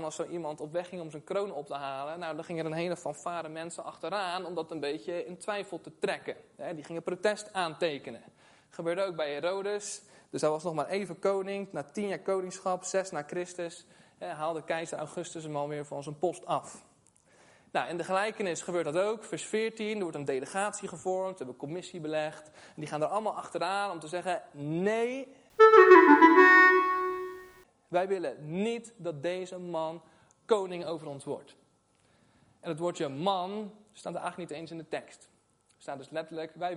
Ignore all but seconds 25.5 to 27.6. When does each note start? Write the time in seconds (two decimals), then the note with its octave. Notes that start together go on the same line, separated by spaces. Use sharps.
25.60 A4
25.72 A4
25.78 F#4
25.91 F#4
25.95 E4
26.08 D4
26.22 E4
26.34 F#4